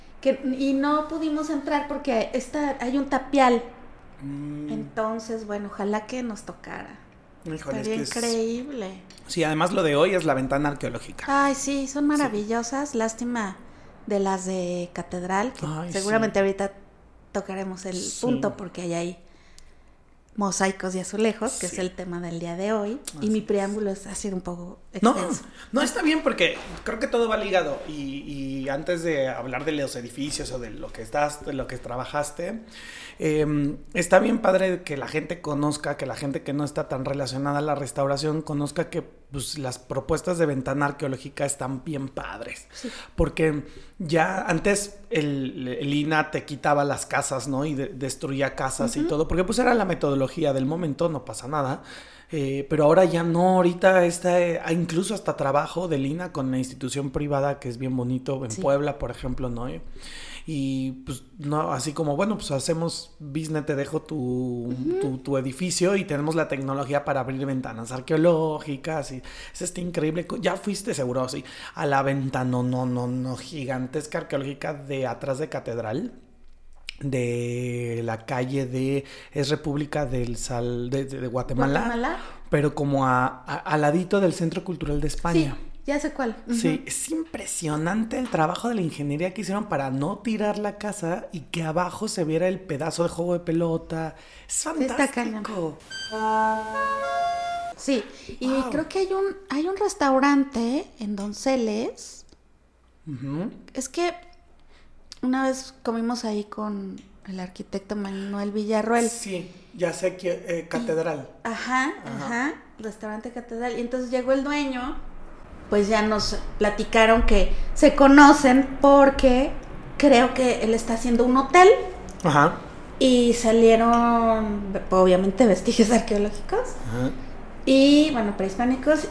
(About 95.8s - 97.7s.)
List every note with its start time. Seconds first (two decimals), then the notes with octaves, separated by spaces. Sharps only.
95.91 G6
96.12 A3
96.74 C#5
97.02 F5